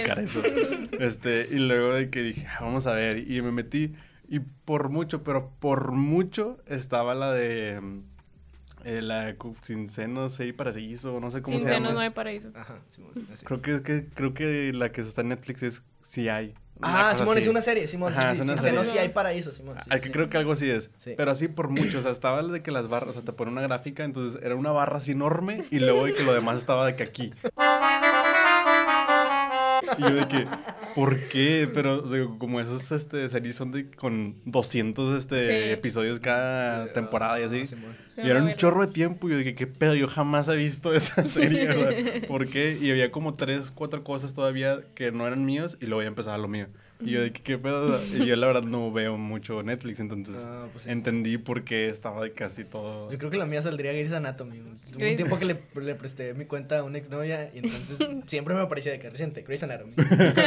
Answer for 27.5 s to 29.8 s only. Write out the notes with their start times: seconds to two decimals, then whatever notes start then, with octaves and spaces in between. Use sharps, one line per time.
27.59 C4 D4
27.81 C#4 D#4
28.02 D4 E4
28.12 C4 D4
28.23 D4 E4
28.33 E4 F#4
28.44 D#4 F4
28.65 D4 E4
28.86 C#4 D#4
29.07 C4 D4
29.24 C4
29.28 C#4
29.49 C4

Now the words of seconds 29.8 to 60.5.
Y yo de que, ¿por qué? Pero como esos este, series son de con 200 este, Sí. episodios cada Sí, temporada y ah, así. Sí, Y era un chorro de tiempo y yo dije, ¿qué pedo? Yo jamás he visto esa serie. o sea, ¿Por qué? Y había como tres, cuatro cosas todavía que no eran míos y luego ya empezaba lo mío. Y yo dije, ¿qué pedo? Y yo la verdad no veo mucho Netflix, entonces Ah, pues sí. entendí por qué estaba de casi todo. Yo creo que la mía saldría Grey's Anatomy. Hubo un tiempo que le, le presté mi cuenta a una exnovia y entonces siempre me aparecía de que reciente, Grey's Anatomy.